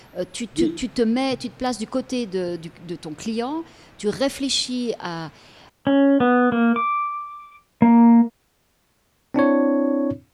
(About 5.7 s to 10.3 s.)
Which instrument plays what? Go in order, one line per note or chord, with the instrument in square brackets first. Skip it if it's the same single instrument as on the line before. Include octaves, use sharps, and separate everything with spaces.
[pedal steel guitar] C#4
B3
A#3
D6
A#3
[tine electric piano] C4 D4 E4 C#5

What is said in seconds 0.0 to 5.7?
Euh, tu, tu, tu, te mets, tu te places du côté de, de ton client, tu réfléchis à